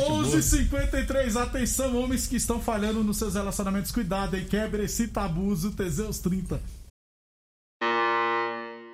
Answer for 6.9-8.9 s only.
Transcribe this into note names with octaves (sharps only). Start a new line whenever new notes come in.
A#2